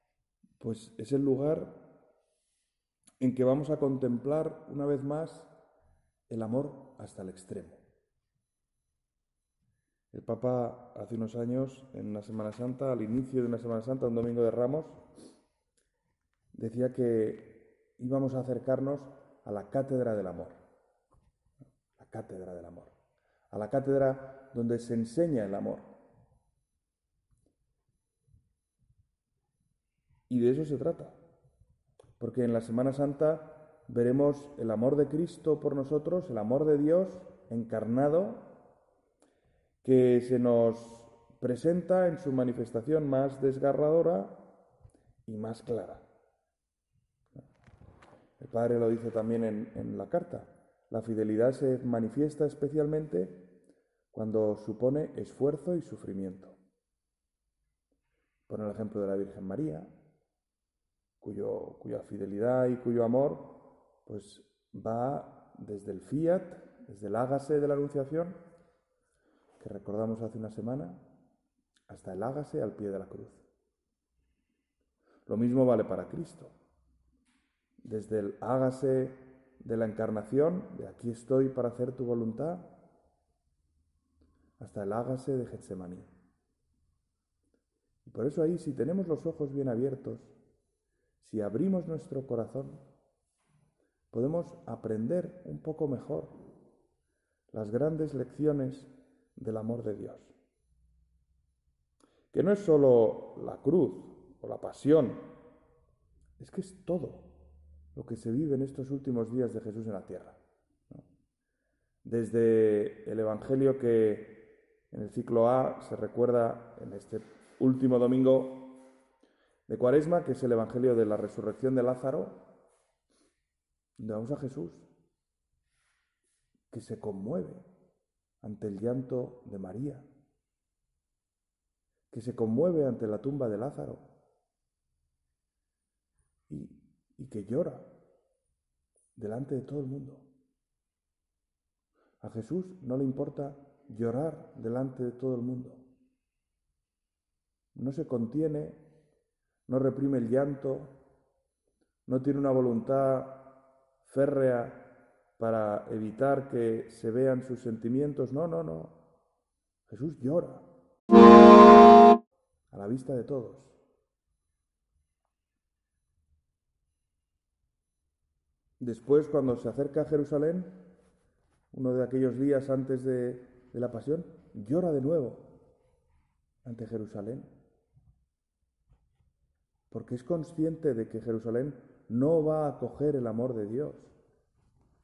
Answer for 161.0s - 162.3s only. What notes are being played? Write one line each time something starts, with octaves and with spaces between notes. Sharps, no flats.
G#3 A#3 F4